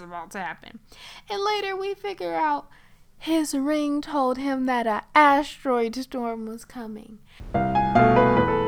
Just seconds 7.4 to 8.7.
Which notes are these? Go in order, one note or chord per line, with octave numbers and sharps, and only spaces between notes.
C2 F5
G#5
B2 A3 F5
B4
E2 B4
A4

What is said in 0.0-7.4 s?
about to happen. And later we figure out his ring told him that an asteroid storm was coming.